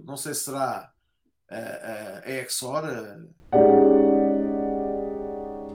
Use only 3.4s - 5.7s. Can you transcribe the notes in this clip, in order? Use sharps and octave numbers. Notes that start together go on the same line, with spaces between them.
G#3 C#4 D#4 G4 D5 F#5